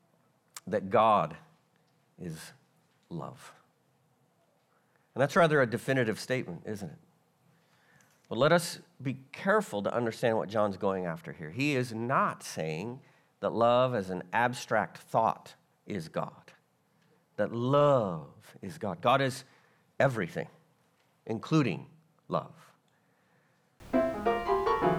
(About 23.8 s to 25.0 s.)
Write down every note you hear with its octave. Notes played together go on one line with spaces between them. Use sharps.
C3 C4 E4 F4
G#3
F4 A#4 D6
F4 G4 G#5 B5 C6
A4 A#4 B5 C#6
D3 E3 F#3 F4 G#4